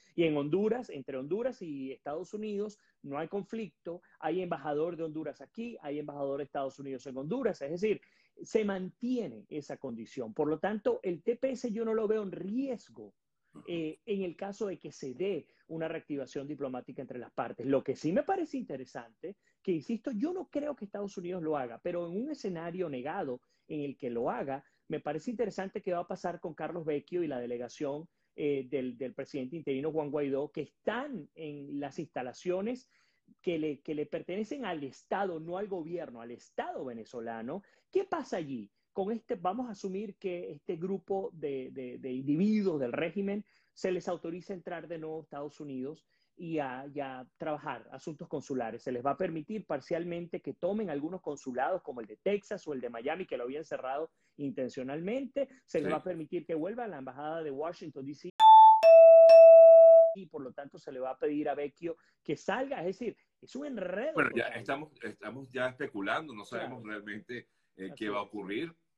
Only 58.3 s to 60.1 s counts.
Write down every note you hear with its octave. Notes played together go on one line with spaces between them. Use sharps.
A5
E5
E5